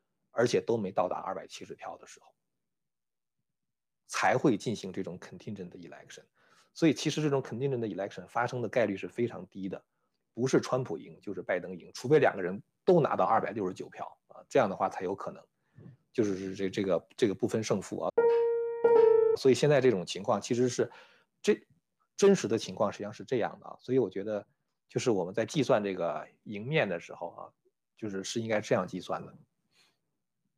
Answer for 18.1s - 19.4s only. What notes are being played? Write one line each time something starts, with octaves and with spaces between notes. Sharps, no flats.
A#4
A#4
A4